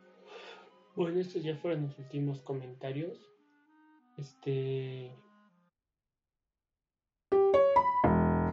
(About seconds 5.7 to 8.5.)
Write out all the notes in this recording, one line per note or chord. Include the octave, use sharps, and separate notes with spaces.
G4
C#5
B5
E1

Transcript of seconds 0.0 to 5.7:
Bueno, estos ya fueron los últimos comentarios. Este